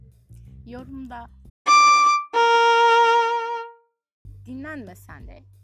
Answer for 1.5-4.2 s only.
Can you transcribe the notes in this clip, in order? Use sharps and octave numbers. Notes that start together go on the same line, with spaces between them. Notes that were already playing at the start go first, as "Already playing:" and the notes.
D6
A#4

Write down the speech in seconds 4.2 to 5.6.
dinlenmesen de